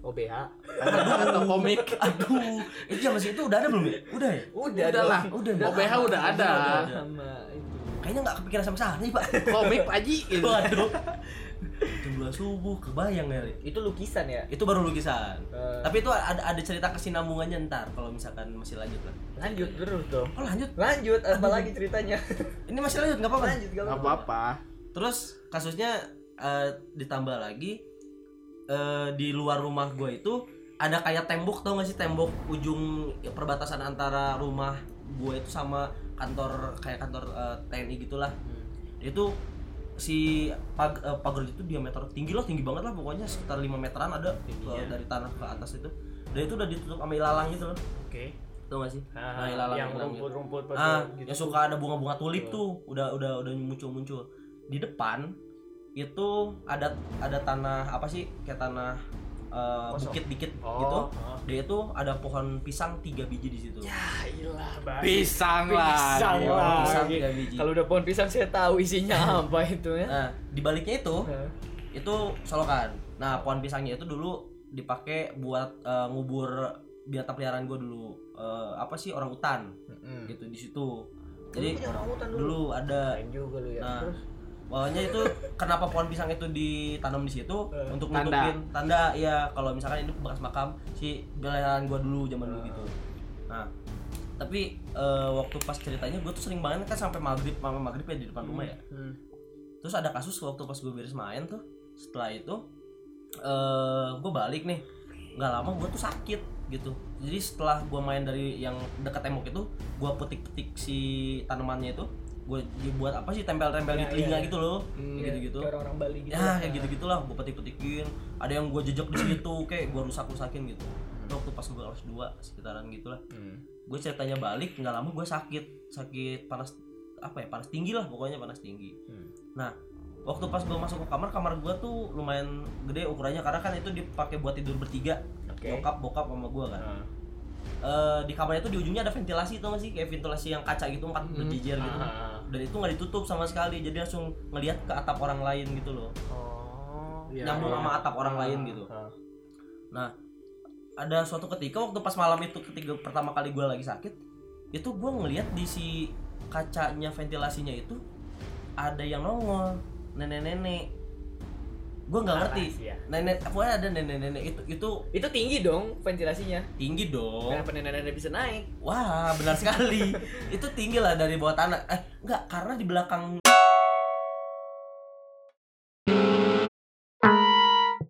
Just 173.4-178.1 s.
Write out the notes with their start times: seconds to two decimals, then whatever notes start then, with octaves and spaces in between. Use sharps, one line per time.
173.45 C#5 E5 F#5
176.07 G#2 G3 A3 C4 G#4
177.23 G#3 A3 A#4 B5